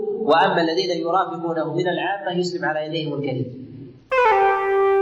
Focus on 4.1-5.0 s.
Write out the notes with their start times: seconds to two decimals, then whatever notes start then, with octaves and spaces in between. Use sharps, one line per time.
4.11 C5
4.18 B4
4.25 A4
4.32 G4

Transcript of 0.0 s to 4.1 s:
وأما الذين يرافقونه من العامة يسلم على يديهم الكريم.